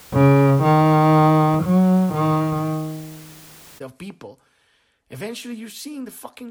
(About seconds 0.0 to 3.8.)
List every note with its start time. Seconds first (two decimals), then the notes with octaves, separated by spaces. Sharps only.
0.13 C#3
0.63 D#3
1.64 F#3
2.14 D#3